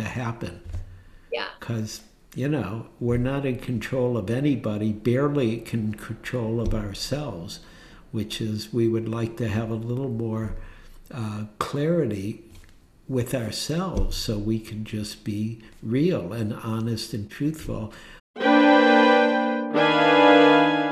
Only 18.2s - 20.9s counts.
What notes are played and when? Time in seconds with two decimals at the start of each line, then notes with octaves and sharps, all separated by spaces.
18.41 A#3 D4 B4 C5 G5
19.75 D#3 D4 B4 F5 G#5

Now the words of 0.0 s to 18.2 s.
happen. yeah Because, you know, we're not in control of anybody, barely in control of ourselves, which is we would like to have a little more uh, clarity with ourselves so we can just be real and honest and truthful